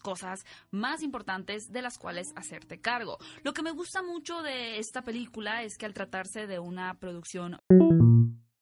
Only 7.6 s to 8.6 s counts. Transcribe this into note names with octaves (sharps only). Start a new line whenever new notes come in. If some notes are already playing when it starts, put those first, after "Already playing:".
F#3
E4
E3
A#2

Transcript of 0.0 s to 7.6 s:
cosas más importantes de las cuales hacerte cargo. Lo que me gusta mucho de esta película es que al tratarse de una producción